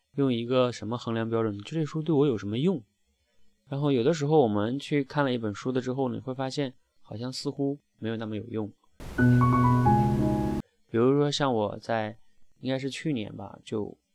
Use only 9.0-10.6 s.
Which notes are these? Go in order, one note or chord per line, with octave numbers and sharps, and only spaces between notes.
B2 F#6
C#6
B2 C#6
B5
C#2 G#5
D#4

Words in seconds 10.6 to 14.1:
比如说像我在应该是去年吧，就